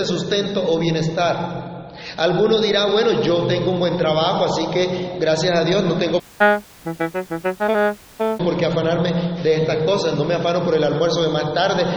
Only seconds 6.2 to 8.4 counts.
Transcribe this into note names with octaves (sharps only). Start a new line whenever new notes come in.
G#3
E3
E3
F#3
E3
F#3
G#3
A3
G#3
A3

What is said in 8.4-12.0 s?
por qué afanarme de estas cosas, no me afano por el almuerzo de más tarde,